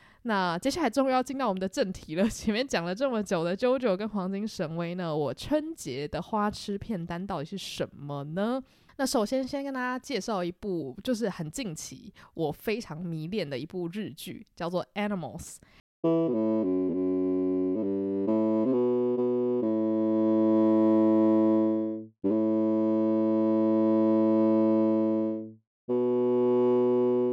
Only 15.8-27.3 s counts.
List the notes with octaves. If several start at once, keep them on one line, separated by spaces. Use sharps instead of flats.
E3
B2
A2
F#2
E2
F#2
A2
G2
A2
C3
B2
B2
A2
G2
A2
B2